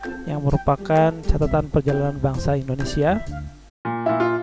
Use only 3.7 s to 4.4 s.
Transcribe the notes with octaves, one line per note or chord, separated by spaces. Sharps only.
A#2
A#2 E4
F4